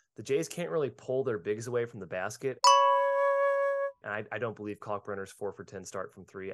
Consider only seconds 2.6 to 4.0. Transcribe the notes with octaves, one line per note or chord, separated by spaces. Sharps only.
C#5 B5 C#6